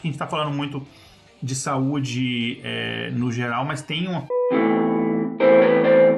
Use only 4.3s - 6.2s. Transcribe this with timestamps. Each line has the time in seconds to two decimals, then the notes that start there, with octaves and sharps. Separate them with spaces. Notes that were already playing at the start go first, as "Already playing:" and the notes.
Already playing: B4
4.51 E2 C3 E3 A3
5.40 E2 C3 E3 A3 A#4 C5
5.62 B4 C#5
5.84 C5 D5